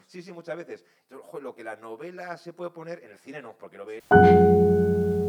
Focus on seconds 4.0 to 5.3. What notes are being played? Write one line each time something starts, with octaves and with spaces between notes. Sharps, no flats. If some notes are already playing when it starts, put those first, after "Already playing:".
F#2 F3 G#3 F#5 F#6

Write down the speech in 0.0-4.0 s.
Sí, sí, muchas veces. Entonces, lo que la novela se puede poner, en el cine no, porque lo ve